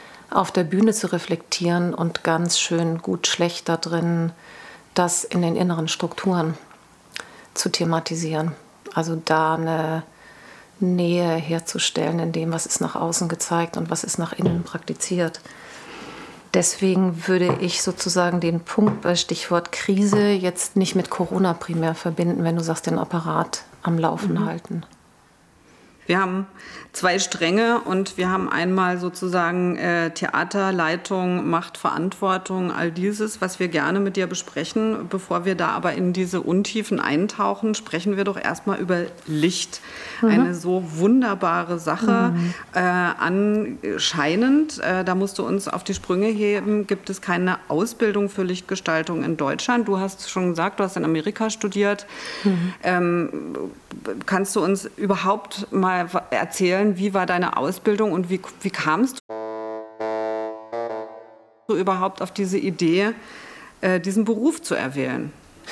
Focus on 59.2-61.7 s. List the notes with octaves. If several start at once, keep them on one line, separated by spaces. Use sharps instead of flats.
A2
A2
A#2
A2